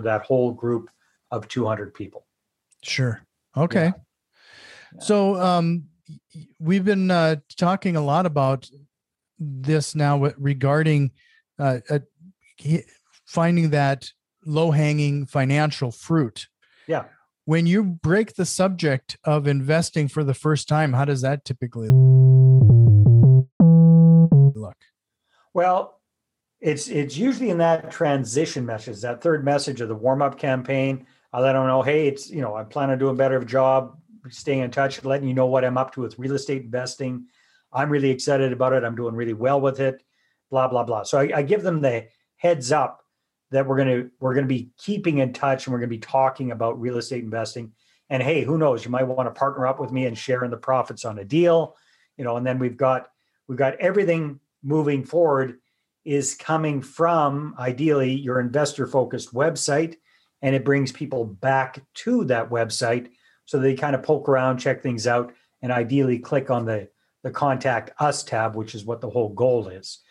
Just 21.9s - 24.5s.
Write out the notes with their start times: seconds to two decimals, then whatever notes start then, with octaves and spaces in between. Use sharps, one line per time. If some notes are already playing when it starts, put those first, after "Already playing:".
Already playing: C3
22.61 G#2
22.69 A#2
22.87 G#2
23.06 A#2
23.23 C3
23.60 E3
24.32 C#3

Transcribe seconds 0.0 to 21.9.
that whole group of 200 people. Sure. Okay. Yeah. Yeah. So um we've been uh, talking a lot about this now regarding uh, uh, finding that low hanging financial fruit. Yeah. When you break the subject of investing for the first time, how does that typically